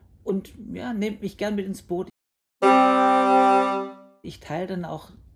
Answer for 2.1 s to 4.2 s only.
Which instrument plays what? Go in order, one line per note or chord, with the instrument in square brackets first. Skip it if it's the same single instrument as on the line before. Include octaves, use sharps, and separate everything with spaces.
[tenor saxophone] G3 [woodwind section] C4